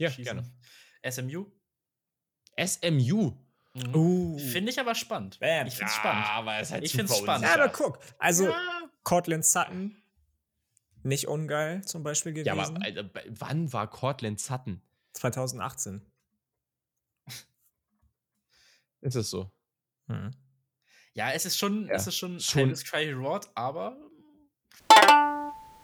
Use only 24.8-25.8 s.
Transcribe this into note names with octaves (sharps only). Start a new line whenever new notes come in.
A4
G#3
G3
D4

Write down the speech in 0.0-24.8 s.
Ja, gerne. SMU? SMU? Mhm. Uh. Finde ich aber spannend. Bam. Ich finde es ja, spannend. Aber es ist halt ich finde es spannend. Ja, aber guck. Also, ja. Cortland Sutton, nicht ungeil zum Beispiel gewesen. Ja, aber also, wann war Cortland Sutton? 2018. Ist es so? Hm. Ja, es ist schon, ja. es ist schon, schon Cry Reward, aber